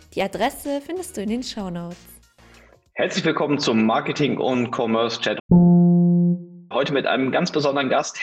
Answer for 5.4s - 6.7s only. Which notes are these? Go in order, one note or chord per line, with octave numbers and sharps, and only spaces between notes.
F3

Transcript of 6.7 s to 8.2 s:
Heute mit einem ganz besonderen Gast.